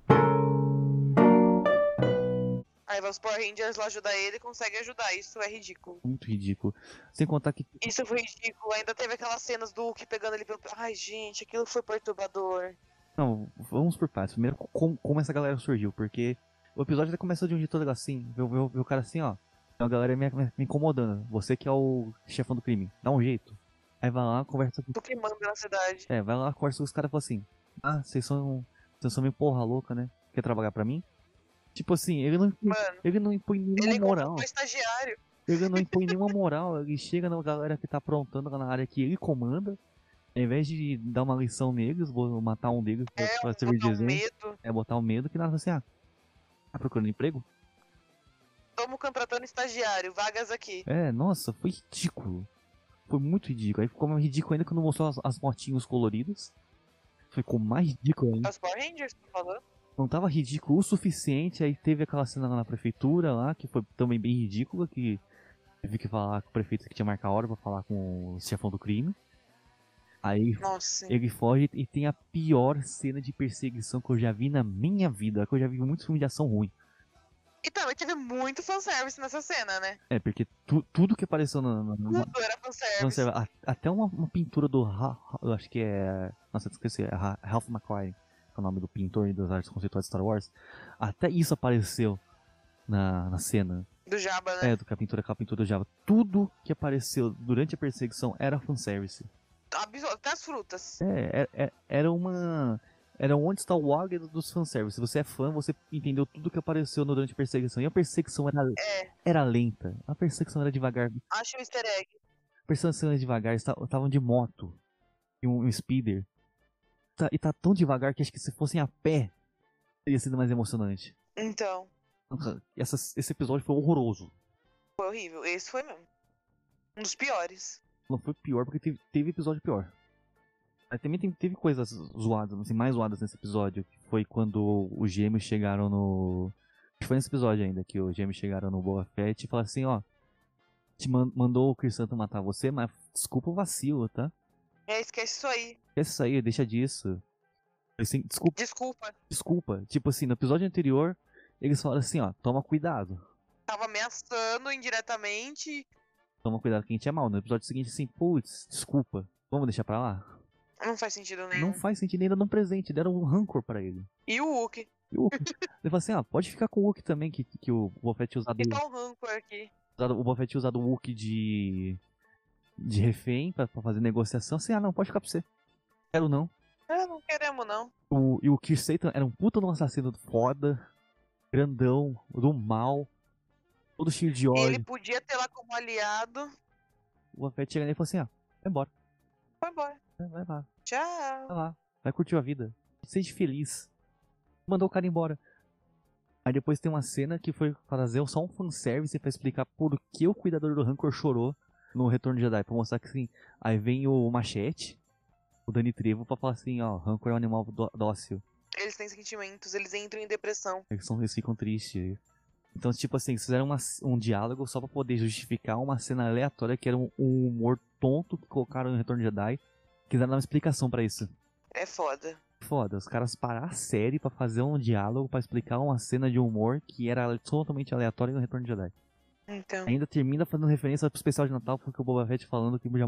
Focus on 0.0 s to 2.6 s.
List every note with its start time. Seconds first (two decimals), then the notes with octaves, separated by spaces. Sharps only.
0.10 C#3 G#3 C#4 A4 A#4 C6
1.17 F#3 A#3 D4 A#4
1.66 D5
1.98 B1 B4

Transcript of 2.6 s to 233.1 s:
Aí vai os Power Rangers lá ajudar ele e consegue ajudar. Isso é ridículo. Muito ridículo. Sem contar que Isso foi ridículo. Ainda teve aquelas cenas do Hulk pegando ele pelo. Ai, gente, aquilo foi perturbador. Não, vamos por partes. Primeiro, como, como essa galera surgiu, porque o episódio até começou de um jeito todo assim, vê vê- vê o cara assim, ó. Tem uma galera me, me incomodando. Você que é o chefão do crime, dá um jeito. Aí vai lá, conversa com. Do que manda na cidade. É, vai lá, conversa com os caras e fala assim: Ah, vocês são. Vocês são meio porra louca, né? Quer trabalhar pra mim? Tipo assim, ele não, impõe- Mano, ele não impõe nenhuma ele moral. contratou um estagiário. Ele não impõe nenhuma moral. Ele chega na galera que tá aprontando lá na área que ele comanda. Ao invés de dar uma lição neles, vou matar um deles pra, É, pra servir de botar um exemplo. medo. É botar o medo que nada assim, ah, tá procurando emprego? Estamos contratando estagiário, vagas aqui. É, nossa, foi ridículo. Foi muito ridículo. Aí ficou mais ridículo ainda quando mostrou as, as motinhas coloridas. Ficou mais ridículo ainda. Os Power Rangers, tá falando? Não tava ridículo o suficiente, aí teve aquela cena lá na prefeitura lá, que foi também bem ridícula, que teve que falar com o prefeito que tinha marcado a hora pra falar com o chefão do crime. Aí Nossa. ele foge e tem a pior cena de perseguição que eu já vi na minha vida, que eu já vi muitos filmes de ação ruim. E também teve muito fanservice nessa cena, né? É, porque tu- tudo que apareceu na, Tudo era fanservice. A- até uma, uma pintura do. Ha- eu acho que é. Nossa, eu esqueci. É Ralph McQuarrie, que é o nome do pintor das artes conceituais de Star Wars. Até isso apareceu na, na cena. Do Jabba, né? É, do que a pintura, aquela pintura do Java. Tudo que apareceu durante a perseguição era fanservice. Até as frutas. É, é- é- era uma. Era onde está o águia dos fanservice. Se você é fã, você entendeu tudo que apareceu durante a perseguição. E a perseguição era, É. era lenta. A perseguição era devagar. Acho o easter egg. A perseguição era devagar. esta- Estavam de moto. E um, um speeder. Tá- e tá tão devagar que acho que se fossem a pé, teria sido mais emocionante. Então, Essa- esse episódio foi horroroso. foi horrível. Esse foi mesmo. Um dos piores. Não foi pior porque teve, teve episódio pior. Mas também tem- teve coisas zoadas, assim, mais zoadas nesse episódio. Que foi quando os gêmeos chegaram no. Acho que foi nesse episódio ainda que os gêmeos chegaram no Boa Fett e falaram assim: ó. Te man- mandou o Chris Santo matar você, mas desculpa o vacilo, tá? É, esquece isso aí. Esquece isso aí, deixa disso. Assim, desculpa, Desculpa. desculpa. Tipo assim, no episódio anterior, eles falaram assim: ó, toma cuidado. Tava ameaçando indiretamente. Toma cuidado que a gente é mal. No episódio seguinte, assim, putz, desculpa. Vamos deixar pra lá? Não faz sentido nenhum. Não faz sentido ainda no presente, deram um rancor pra ele. E o Hulk? E o Hulk. ele falou assim, ah, pode ficar com o Hulk também, que, que o Boba Fett tinha usado, E tá o Rancor aqui. usado- o Boba Fett tinha usado o Hulk de de refém pra, pra fazer negociação. Assim, ah não, pode ficar pra você. Quero não. Ah, não queremos, não. O, e o Kir Satan era um puta um assassino foda, grandão, do mal, todo cheio de ódio. Ele podia ter lá como aliado. O Boba Fett chega nele e falou assim, ah, vai embora, Foi embora. Vai, vai lá, Tchau. vai lá, vai curtir a vida, seja feliz. Mandou o cara embora. Aí depois tem uma cena que foi fazer só um fanservice pra explicar por que o cuidador do Rancor chorou no Retorno de Jedi. Pra mostrar que assim, aí vem o Machete, o Dani Trevo, pra falar assim, ó, Rancor é um animal dó- dócil. Eles têm sentimentos, eles entram em depressão. Eles, são, eles ficam tristes. Então, tipo assim, eles fizeram uma- um diálogo só pra poder justificar uma cena aleatória que era um, um humor tonto que colocaram no Retorno de Jedi. Quiseram dar uma explicação pra isso. É foda. Foda, os caras pararam a série pra fazer um diálogo pra explicar uma cena de humor que era totalmente aleatória no Retorno de Jedi. Então. Ainda termina fazendo referência pro especial de Natal, porque o Boba Fett falando que já